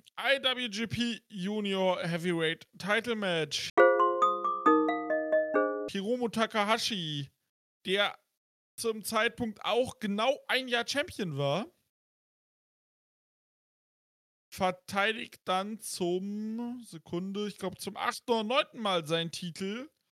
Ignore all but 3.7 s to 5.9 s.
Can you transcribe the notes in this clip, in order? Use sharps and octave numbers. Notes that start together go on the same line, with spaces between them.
F4 G#4 C5 F5
C6
D#6
D6
D#4 A#4 D#6
F5
D#5
D#5
D4 G#4 C5